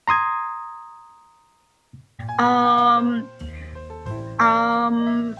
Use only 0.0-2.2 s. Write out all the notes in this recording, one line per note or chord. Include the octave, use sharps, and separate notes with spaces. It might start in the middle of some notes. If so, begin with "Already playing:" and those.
A#5 C6 D#6 G#6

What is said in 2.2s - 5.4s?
um, um,